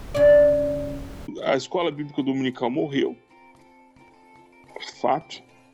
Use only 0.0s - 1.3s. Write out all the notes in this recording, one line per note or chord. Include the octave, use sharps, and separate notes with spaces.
C#3 D5